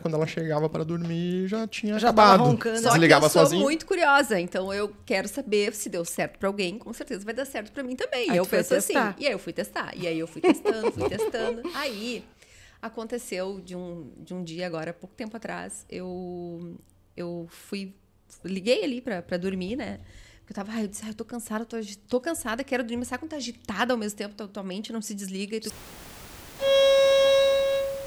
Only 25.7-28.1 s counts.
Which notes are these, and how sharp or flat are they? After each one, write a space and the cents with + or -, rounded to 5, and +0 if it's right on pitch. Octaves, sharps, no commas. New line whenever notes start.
C#5 -25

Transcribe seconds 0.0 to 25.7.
Quando ela chegava para dormir, já tinha Já acabado. roncando. Só Desligava que eu sou sozinho. muito curiosa, então eu quero saber se deu certo pra alguém, com certeza vai dar certo pra mim também. Aí eu penso assim. E aí eu fui testar. E aí eu fui testando, fui testando. Aí aconteceu de um, de um dia agora, pouco tempo atrás, eu eu fui liguei ali pra, pra dormir, né? Porque eu tava, ai, eu disse, ai, eu tô cansada, tô, agi- tô cansada, quero dormir. Mas sabe quando tá agitada ao mesmo tempo, tua, mente não se desliga e tu